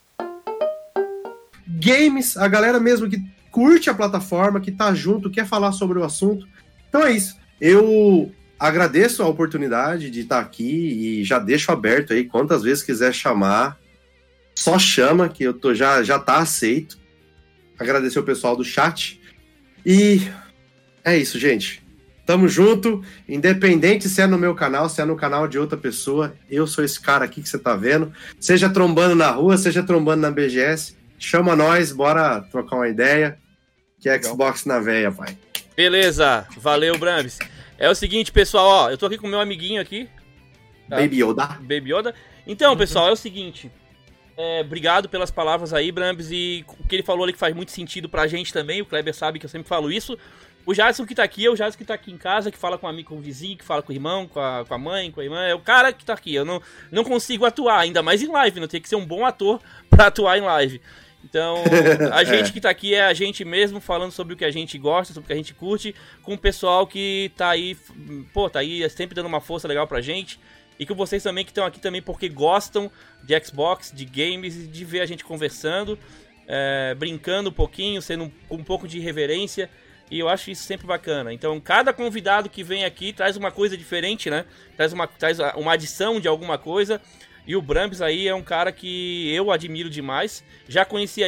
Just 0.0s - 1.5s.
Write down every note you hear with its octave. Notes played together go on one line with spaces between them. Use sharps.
F4
A4
D#5
G4
A#4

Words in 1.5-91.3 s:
games, a galera mesmo que curte a plataforma, que tá junto, quer falar sobre o assunto. Então é isso. Eu agradeço a oportunidade de estar aqui e já deixo aberto aí quantas vezes quiser chamar. Só chama que eu tô já já tá aceito. Agradecer o pessoal do chat. E é isso, gente. Tamo junto, independente se é no meu canal, se é no canal de outra pessoa, eu sou esse cara aqui que você tá vendo. Seja trombando na rua, seja trombando na BGS, chama nós, bora trocar uma ideia. Que é Xbox na veia, pai. Beleza, valeu, Brambis. É o seguinte, pessoal, ó, eu tô aqui com o meu amiguinho aqui, Tá. Baby Yoda. Baby Yoda. Então, pessoal, é o seguinte. É, obrigado pelas palavras aí, Brambis, e o que ele falou ali que faz muito sentido pra gente também. O Kleber sabe que eu sempre falo isso. O Jadson que tá aqui é o Jadson que tá aqui em casa, que fala com o amigo, com o vizinho, que fala com o irmão, com a, com a mãe, com a irmã. É o cara que tá aqui. Eu não, não consigo atuar, ainda mais em live, não tem que ser um bom ator pra atuar em live. Então, a gente que tá aqui é a gente mesmo falando sobre o que a gente gosta, sobre o que a gente curte, com o pessoal que tá aí, pô, tá aí sempre dando uma força legal pra gente. E com vocês também que estão aqui também porque gostam de Xbox, de games e de ver a gente conversando, é, brincando um pouquinho, sendo um, com um pouco de reverência. E eu acho isso sempre bacana. Então, cada convidado que vem aqui traz uma coisa diferente, né? Traz uma, traz uma adição de alguma coisa. E o Brambis aí é um cara que eu admiro demais. Já conhecia